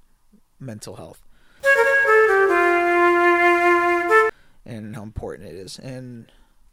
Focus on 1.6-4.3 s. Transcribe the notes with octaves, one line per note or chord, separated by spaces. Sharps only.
C#5
A#4
C#5
A4
G4
F4
A4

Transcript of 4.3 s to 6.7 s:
and how important it is, and